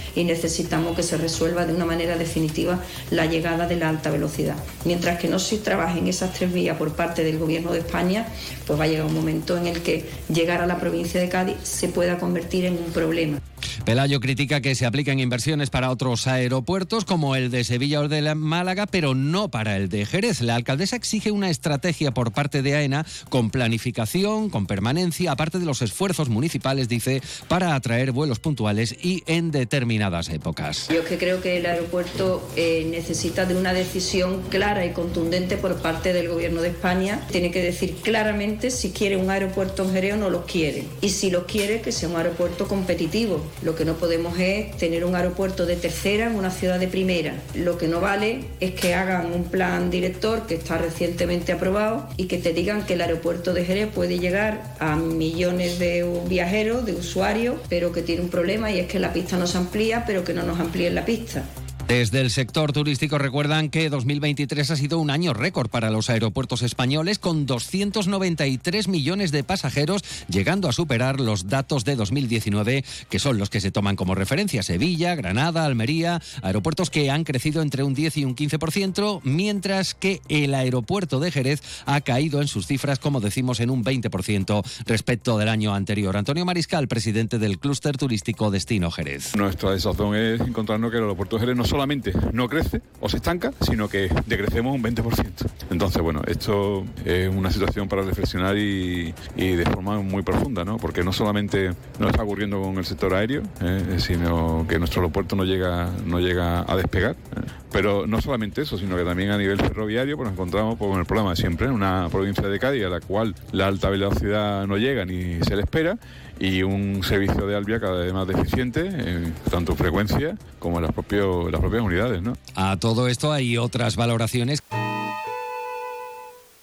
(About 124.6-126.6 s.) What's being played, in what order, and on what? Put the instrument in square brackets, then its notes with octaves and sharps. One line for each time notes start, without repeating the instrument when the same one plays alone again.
[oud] A#2 G#3 D#4 [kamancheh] D#5 B5 [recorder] A5
[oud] A4 [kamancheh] B4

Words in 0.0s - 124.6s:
y necesitamos que se resuelva de una manera definitiva la llegada de la alta velocidad. Mientras que no se trabaje en esas tres vías por parte del Gobierno de España, pues va a llegar un momento en el que llegar a la provincia de Cádiz se pueda convertir en un problema. Pelayo critica que se apliquen inversiones para otros aeropuertos como el de Sevilla o de Málaga, pero no para el de Jerez. La alcaldesa exige una estrategia por parte de AENA con planificación, con permanencia, aparte de los esfuerzos municipales, dice, para atraer vuelos puntuales y en determinadas épocas. Yo que creo que el aeropuerto eh, necesita de una decisión clara y contundente por parte del Gobierno de España. Tiene que decir claramente si quiere un aeropuerto en Jerez o no lo quiere. Y si lo quiere, que sea un aeropuerto competitivo lo que no podemos es tener un aeropuerto de tercera en una ciudad de primera. Lo que no vale es que hagan un plan director que está recientemente aprobado y que te digan que el aeropuerto de Jerez puede llegar a millones de viajeros, de usuarios, pero que tiene un problema y es que la pista no se amplía, pero que no nos amplíen la pista. Desde el sector turístico recuerdan que 2023 ha sido un año récord para los aeropuertos españoles con 293 millones de pasajeros, llegando a superar los datos de 2019, que son los que se toman como referencia. Sevilla, Granada, Almería, aeropuertos que han crecido entre un 10 y un 15%, mientras que el aeropuerto de Jerez ha caído en sus cifras, como decimos, en un 20% respecto del año anterior. Antonio Mariscal, presidente del clúster turístico Destino Jerez. Nuestra desazón es encontrarnos que el aeropuerto de Jerez no solamente no crece o se estanca, sino que decrecemos un 20%. Entonces, bueno, esto es una situación para reflexionar y, de forma muy profunda, ¿no? Porque no solamente nos está ocurriendo con el sector aéreo, ¿eh? sino que nuestro aeropuerto no llega, no llega a despegar. ¿eh? Pero no solamente eso, sino que también a nivel ferroviario pues nos encontramos pues, con el problema de siempre, en una provincia de Cádiz a la cual la alta velocidad no llega ni se le espera y un servicio de Albia cada vez más deficiente, tanto en frecuencia como en las, propios, las propias unidades. ¿no? A todo esto hay otras valoraciones